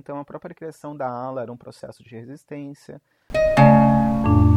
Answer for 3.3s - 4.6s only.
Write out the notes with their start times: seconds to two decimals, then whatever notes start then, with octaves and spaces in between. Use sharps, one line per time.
3.34 D#5
3.57 C#3 A3 D5
4.24 F2 A2 D4